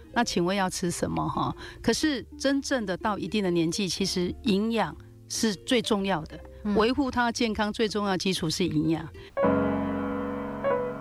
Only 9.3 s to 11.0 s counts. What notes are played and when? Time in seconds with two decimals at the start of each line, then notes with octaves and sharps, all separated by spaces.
9.37 C#5
9.42 F#1 F#2 C#3 G#3 B4
10.64 C#5
10.70 B4